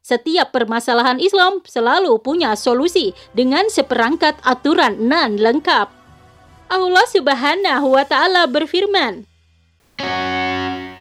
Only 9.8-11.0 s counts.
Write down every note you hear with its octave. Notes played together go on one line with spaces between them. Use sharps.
C#4 F#4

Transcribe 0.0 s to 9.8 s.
Setiap permasalahan Islam selalu punya solusi dengan seperangkat aturan nan lengkap. Allah Subhanahu wa taala berfirman,